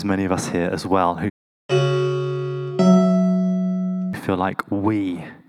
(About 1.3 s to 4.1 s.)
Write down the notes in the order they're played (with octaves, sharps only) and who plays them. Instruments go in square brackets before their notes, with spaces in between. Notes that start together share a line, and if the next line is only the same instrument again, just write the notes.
[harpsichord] C#3 F#4
[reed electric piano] F#3 [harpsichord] E5